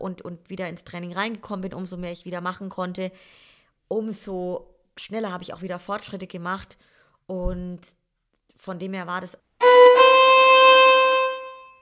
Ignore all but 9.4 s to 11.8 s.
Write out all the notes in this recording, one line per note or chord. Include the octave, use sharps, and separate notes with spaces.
B4
C5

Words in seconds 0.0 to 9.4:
und, und wieder ins Training reingekommen bin, umso mehr ich wieder machen konnte, umso schneller habe ich auch wieder Fortschritte gemacht und von dem her war das